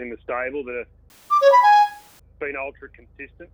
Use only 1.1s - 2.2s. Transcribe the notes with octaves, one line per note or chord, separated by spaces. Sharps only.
D6
C#5
B5
G#5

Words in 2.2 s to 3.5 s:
been ultra consistent.